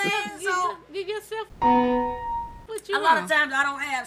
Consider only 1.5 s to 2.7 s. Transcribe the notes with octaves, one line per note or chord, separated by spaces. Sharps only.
B3 A#5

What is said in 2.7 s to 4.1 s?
what you a lot want. of times I don't have